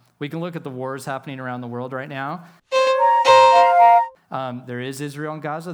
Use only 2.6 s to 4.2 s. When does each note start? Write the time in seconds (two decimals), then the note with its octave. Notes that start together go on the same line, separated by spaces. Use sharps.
2.72 C5 C#5
2.99 A#5
3.25 C5 A#5
3.53 F5
3.79 A#5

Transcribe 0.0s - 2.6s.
we can look at the wars happening around the world right now.